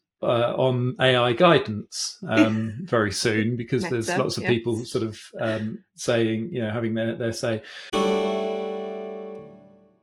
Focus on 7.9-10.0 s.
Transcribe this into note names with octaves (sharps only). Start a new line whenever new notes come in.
F#3 G3 A3 D4 E4 F#4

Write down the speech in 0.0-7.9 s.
uh, on AI guidance um, very soon because there's lots of yes. people sort of um, saying, you know, having their, their say.